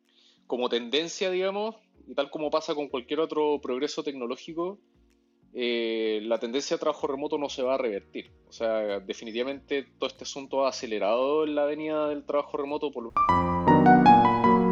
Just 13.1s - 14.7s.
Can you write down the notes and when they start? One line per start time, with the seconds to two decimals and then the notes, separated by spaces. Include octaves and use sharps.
13.17 D6
13.29 F2 B5
13.67 D#3 F#3 B3 D4 A#5
13.86 F#5
14.05 A#2 G#5
14.25 B5
14.44 F#3 A#3 B5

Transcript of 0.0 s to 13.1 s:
como tendencia, digamos, y tal como pasa con cualquier otro progreso tecnológico, eh, la tendencia a trabajo remoto no se va a revertir. O sea, definitivamente todo este asunto ha acelerado la venida del trabajo remoto por lo